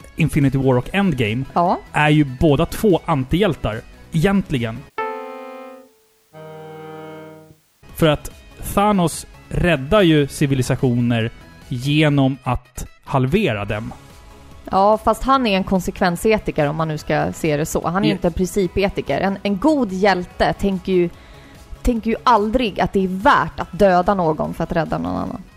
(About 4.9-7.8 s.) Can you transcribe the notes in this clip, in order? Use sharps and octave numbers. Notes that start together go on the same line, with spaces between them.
B3 C4 A4
G2 D#3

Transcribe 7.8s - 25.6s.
För att Thanos räddar ju civilisationer genom att halvera dem. ja, fast han är en konsekvensetiker om man nu ska se det så. Han är ju inte en principetiker. En, en god hjälte tänker ju, tänker ju aldrig att det är värt att döda någon för att rädda någon annan.